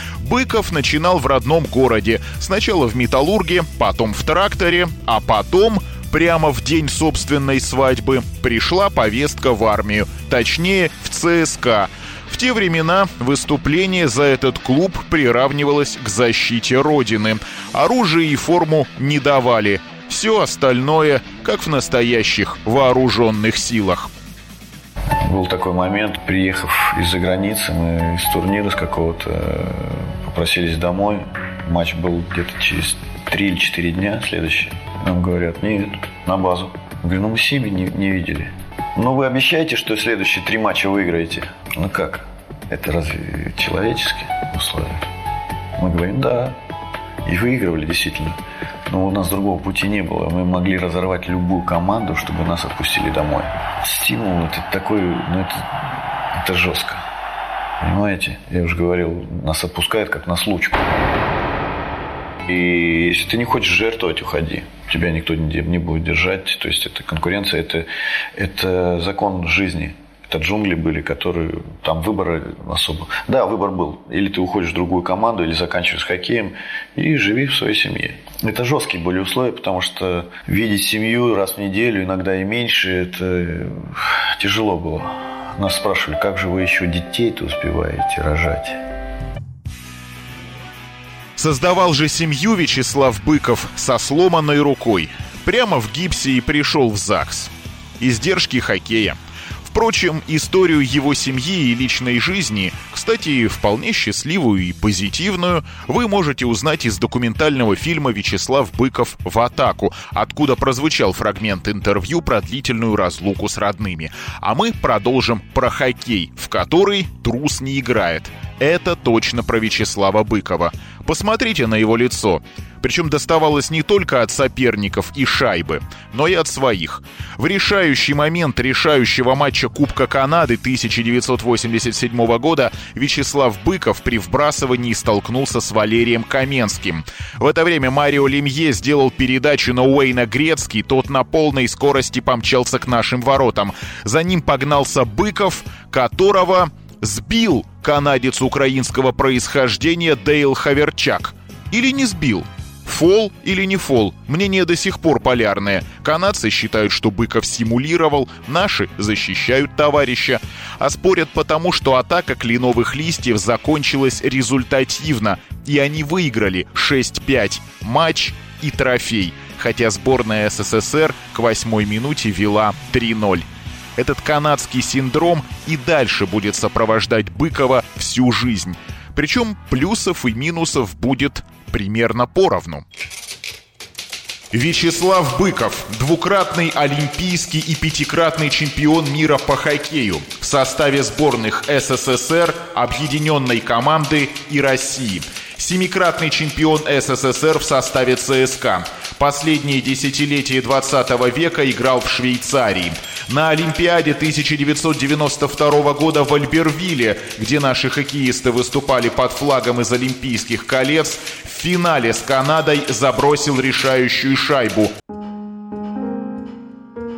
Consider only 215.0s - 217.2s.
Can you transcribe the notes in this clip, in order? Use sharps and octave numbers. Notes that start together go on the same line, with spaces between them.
G#3
G#3
C4
A#3
A#3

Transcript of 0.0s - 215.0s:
Быков начинал в родном городе. Сначала в «Металлурге», потом в «Тракторе», а потом прямо в день собственной свадьбы пришла повестка в армию, точнее в ЦСКА. В те времена выступление за этот клуб приравнивалось к защите Родины. Оружие и форму не давали. Все остальное, как в настоящих вооруженных силах. Был такой момент, приехав из-за границы, мы из турнира с какого-то попросились домой. Матч был где-то через 3 или 4 дня следующий. Нам говорят, нет, на базу. Я говорю, ну мы семьи не, не видели. Ну вы обещаете, что следующие три матча выиграете? Ну как? Это разве человеческие условия? Мы говорим, да. И выигрывали действительно. Но у нас другого пути не было. Мы могли разорвать любую команду, чтобы нас отпустили домой. Стимул это такой, ну это, это жестко. Понимаете? Я уже говорил, нас отпускает как на случку. И если ты не хочешь жертвовать, уходи. Тебя никто не будет держать. То есть это конкуренция, это, это закон жизни. Это джунгли были, которые там выбора особо. Да, выбор был. Или ты уходишь в другую команду, или заканчиваешь хоккеем и живи в своей семье. Это жесткие были условия, потому что видеть семью раз в неделю, иногда и меньше, это тяжело было. Нас спрашивали, как же вы еще детей-то успеваете рожать? Создавал же семью Вячеслав Быков со сломанной рукой. Прямо в гипсе и пришел в ЗАГС. Издержки хоккея– Впрочем, историю его семьи и личной жизни, кстати, вполне счастливую и позитивную, вы можете узнать из документального фильма «Вячеслав Быков в атаку», откуда прозвучал фрагмент интервью про длительную разлуку с родными. А мы продолжим про хоккей, в который трус не играет. Это точно про Вячеслава Быкова. Посмотрите на его лицо. Причем доставалось не только от соперников и шайбы, но и от своих. В решающий момент решающего матча Кубка Канады 1987 года Вячеслав Быков при вбрасывании столкнулся с Валерием Каменским. В это время Марио Лемье сделал передачу на Уэйна Грецкий, тот на полной скорости помчался к нашим воротам. За ним погнался Быков, которого сбил канадец украинского происхождения Дейл Хаверчак. Или не сбил? Фол или не фол? Мнение до сих пор полярное. Канадцы считают, что Быков симулировал, наши защищают товарища. А спорят потому, что атака кленовых листьев закончилась результативно, и они выиграли 6-5. Матч и трофей. Хотя сборная СССР к восьмой минуте вела 3-0. Этот канадский синдром и дальше будет сопровождать Быкова всю жизнь. Причем плюсов и минусов будет примерно поровну. Вячеслав Быков, двукратный олимпийский и пятикратный чемпион мира по хоккею в составе сборных СССР, Объединенной команды и России. Семикратный чемпион СССР в составе ЦСКА. Последние десятилетия 20 века играл в Швейцарии. На Олимпиаде 1992 года в Альбервилле, где наши хоккеисты выступали под флагом из Олимпийских колец, в финале с Канадой забросил решающую шайбу.